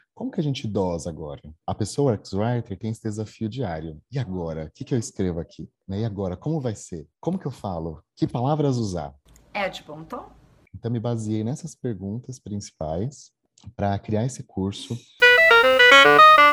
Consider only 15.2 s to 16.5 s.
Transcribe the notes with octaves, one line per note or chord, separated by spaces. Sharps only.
B4
E5
A#4
C4
B4
C#4
D3
D#5
D4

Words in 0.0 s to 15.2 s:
Como que a gente dosa agora? A pessoa X-Writer tem esse desafio diário. E agora? O que, que eu escrevo aqui? Né? E agora? Como vai ser? Como que eu falo? Que palavras usar? É de bom tom? Então, me baseei nessas perguntas principais para criar esse curso